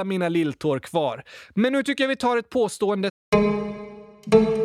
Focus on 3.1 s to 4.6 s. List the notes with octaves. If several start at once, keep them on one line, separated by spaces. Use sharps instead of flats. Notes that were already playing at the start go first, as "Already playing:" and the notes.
G#3
A3